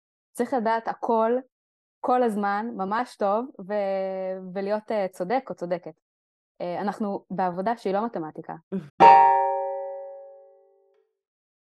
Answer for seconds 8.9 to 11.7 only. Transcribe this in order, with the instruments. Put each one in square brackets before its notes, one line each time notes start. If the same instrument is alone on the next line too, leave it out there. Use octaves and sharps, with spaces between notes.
[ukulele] G4 A4 C#5 A#5